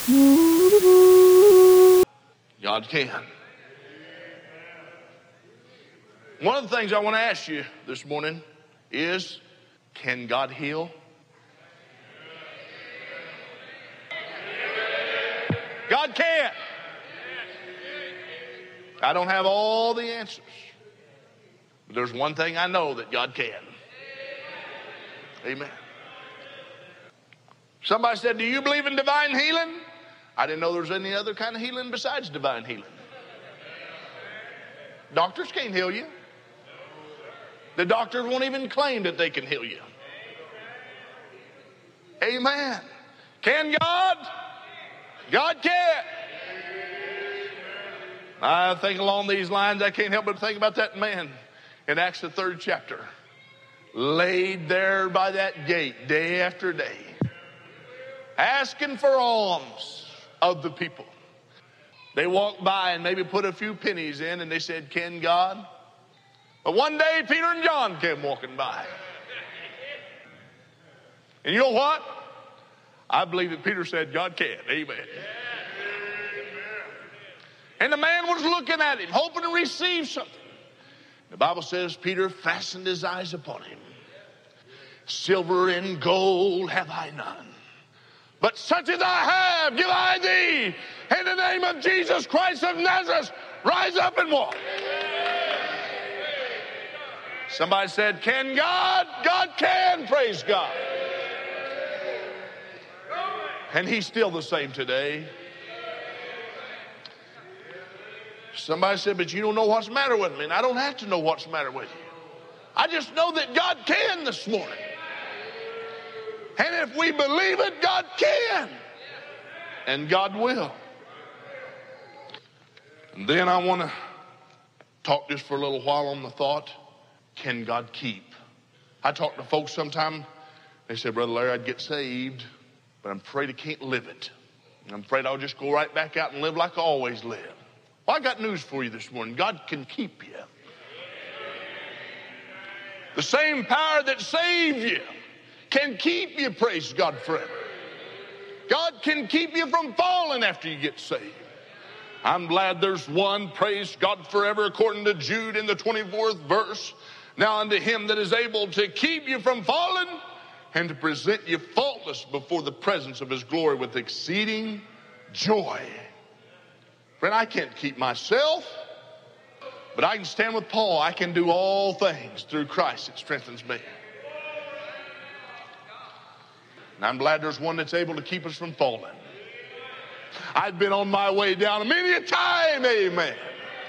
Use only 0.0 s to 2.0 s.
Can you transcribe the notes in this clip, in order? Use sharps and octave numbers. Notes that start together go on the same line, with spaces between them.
B3
C#4
E4
F#4
G#4
F#4
G#4
F#4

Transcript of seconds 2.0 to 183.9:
God can. One of the things I want to ask you this morning is can God heal? God can. I don't have all the answers. But there's one thing I know that God can. Amen. Somebody said, Do you believe in divine healing? I didn't know there was any other kind of healing besides divine healing. Doctors can't heal you. The doctors won't even claim that they can heal you. Amen. Can God? God can. I think along these lines, I can't help but think about that man in Acts the third chapter, laid there by that gate day after day, asking for alms of the people. They walked by and maybe put a few pennies in and they said, Can God? But one day Peter and John came walking by. And you know what? I believe that Peter said, God can. Amen. And the man was looking at him, hoping to receive something. The Bible says Peter fastened his eyes upon him. Silver and gold have I none. But such as I have, give I thee. In the name of Jesus Christ of Nazareth, rise up and walk. Somebody said, Can God? God can, praise God. And He's still the same today. Somebody said, But you don't know what's the matter with me. And I don't have to know what's the matter with you. I just know that God can this morning. And if we believe it, God can. And God will. And then I want to talk just for a little while on the thought can God keep? I talk to folks sometime, they say, Brother Larry, I'd get saved, but I'm afraid I can't live it. I'm afraid I'll just go right back out and live like I always live. Well, I got news for you this morning. God can keep you. The same power that saved you can keep you, praise God, forever. God can keep you from falling after you get saved. I'm glad there's one, praise God forever, according to Jude in the 24th verse. Now unto him that is able to keep you from falling and to present you faultless before the presence of his glory with exceeding joy. Friend, I can't keep myself, but I can stand with Paul. I can do all things through Christ that strengthens me. And I'm glad there's one that's able to keep us from falling. I've been on my way down many a time, amen.